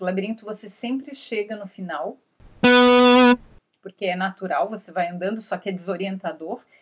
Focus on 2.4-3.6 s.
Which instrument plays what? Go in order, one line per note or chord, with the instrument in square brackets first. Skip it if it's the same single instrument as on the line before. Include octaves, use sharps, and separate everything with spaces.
[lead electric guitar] B3